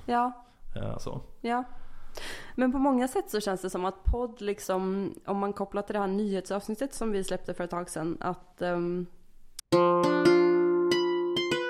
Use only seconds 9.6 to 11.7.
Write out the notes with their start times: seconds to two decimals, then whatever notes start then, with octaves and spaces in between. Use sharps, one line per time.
9.72 F3
10.03 D4
10.25 F4
10.91 B5
11.37 C6
11.51 B4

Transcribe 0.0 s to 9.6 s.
ja, Ja, så. ja. Men på många sätt så känns det som att podd liksom, om man kopplar till det här nyhetsavsnittet som vi släppte för ett tag sedan, att um,